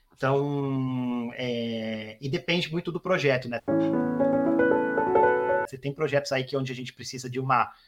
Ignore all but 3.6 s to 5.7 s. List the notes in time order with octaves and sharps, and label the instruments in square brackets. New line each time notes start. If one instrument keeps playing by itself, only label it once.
[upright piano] A2 E3 C#4
B3
C#4
C#4
E4
B4
A4
A4
F#4
A4
B4
C#5